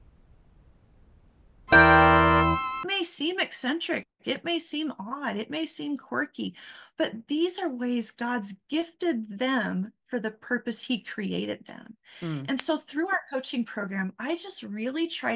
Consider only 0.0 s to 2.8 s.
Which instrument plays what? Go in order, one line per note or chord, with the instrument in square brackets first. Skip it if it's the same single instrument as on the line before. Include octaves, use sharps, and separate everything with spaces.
[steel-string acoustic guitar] E2 E4 [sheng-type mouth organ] A#4 D5 [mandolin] G5 [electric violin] C6 E6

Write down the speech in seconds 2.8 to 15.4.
may seem eccentric, it may seem odd, it may seem quirky, but these are ways God's gifted them for the purpose He created them. Mm. And so through our coaching program, I just really try